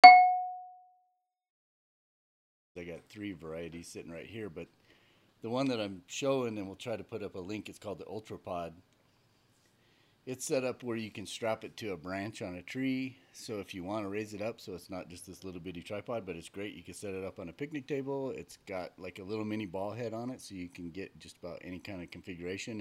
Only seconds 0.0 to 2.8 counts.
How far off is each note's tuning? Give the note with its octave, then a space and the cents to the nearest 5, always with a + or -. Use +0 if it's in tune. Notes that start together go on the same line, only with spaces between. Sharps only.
F#5 -20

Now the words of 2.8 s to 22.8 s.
I got three varieties sitting right here, but the one that I'm showing, and we'll try to put up a link, it's called the UltraPod it's set up where you can strap it to a branch on a tree. So if you want to raise it up, so it's not just this little bitty tripod, but it's great. You can set it up on a picnic table. It's got like a little mini ball head on it, so you can get just about any kind of configuration.